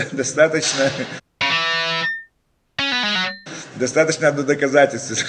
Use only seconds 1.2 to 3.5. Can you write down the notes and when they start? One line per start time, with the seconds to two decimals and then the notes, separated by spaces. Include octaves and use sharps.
1.42 C#3
1.49 E3
2.79 C#4
2.92 B3
3.03 G#3
3.15 F#3